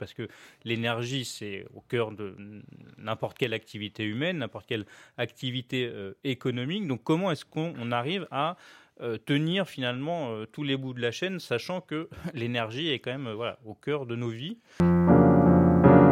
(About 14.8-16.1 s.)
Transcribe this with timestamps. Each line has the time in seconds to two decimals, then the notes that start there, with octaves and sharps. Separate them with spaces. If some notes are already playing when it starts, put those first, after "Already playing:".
Already playing: F2
15.07 C#3 F#3 A#3 D4
15.46 F2
15.84 C#3 F#3 A#3 D4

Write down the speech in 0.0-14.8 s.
Parce que l'énergie, c'est au cœur de n'importe quelle activité humaine, n'importe quelle activité euh, économique. Donc, comment est-ce qu'on arrive à euh, tenir finalement euh, tous les bouts de la chaîne, sachant que l'énergie est quand même voilà au cœur de nos vies.